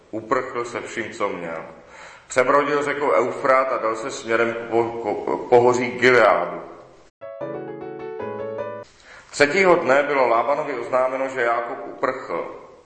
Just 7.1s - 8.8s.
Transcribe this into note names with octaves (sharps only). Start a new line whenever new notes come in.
C#5 E5
C#3 E3 A3 C#4 B4 D5
F#4
G#4
F#4 A4
F#4 A4
A2 G#3 C#4 G#4 B4
A4 C#5
B4 D5